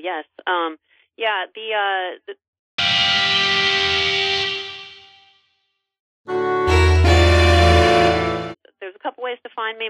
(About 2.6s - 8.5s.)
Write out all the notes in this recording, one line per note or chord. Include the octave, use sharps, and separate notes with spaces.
G4 F5
A2 D3 F#4
E2 E4 A#4
G#2 F4 F#4 D5
A2 E3